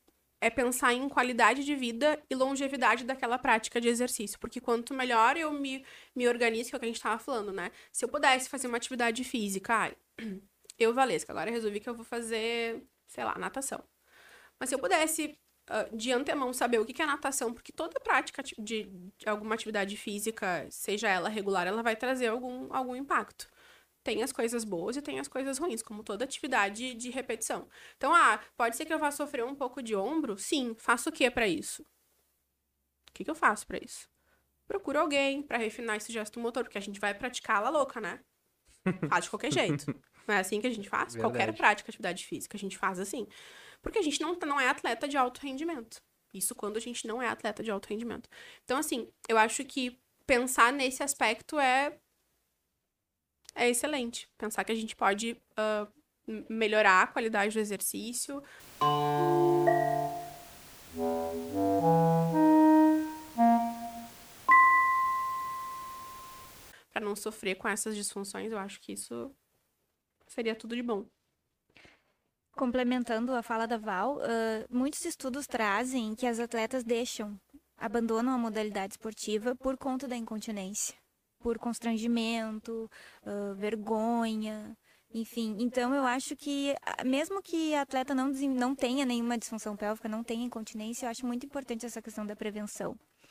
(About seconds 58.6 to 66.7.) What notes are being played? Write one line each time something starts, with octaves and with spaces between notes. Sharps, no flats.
D3 C6
F4
E5 F5
E2
G2
E3
D#4
A#3
C6 B6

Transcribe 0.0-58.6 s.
é pensar em qualidade de vida e longevidade daquela prática de exercício. Porque quanto melhor eu me, me organizo, que é o que a gente tava falando, né? Se eu pudesse fazer uma atividade física, ai, eu, Valesca, agora resolvi que eu vou fazer, sei lá, natação. Mas se eu pudesse, ah, de antemão, saber o que é natação, porque toda prática de, alguma atividade física, seja ela regular, ela vai trazer algum, algum impacto. Tem as coisas boas e tem as coisas ruins, como toda atividade de repetição. Então, ah, pode ser que eu vá sofrer um pouco de ombro? Sim. Faço o que pra isso? O que, que eu faço pra isso? Procuro alguém pra refinar esse gesto motor, porque a gente vai praticar la louca, né? Faz de qualquer jeito. Não é assim que a gente faz? Qualquer Verdade. prática, atividade física, a gente faz assim. Porque a gente não, não é atleta de alto rendimento. Isso quando a gente não é atleta de alto rendimento. Então, assim, eu acho que pensar nesse aspecto é é excelente. Pensar que a gente pode m- melhorar a qualidade do exercício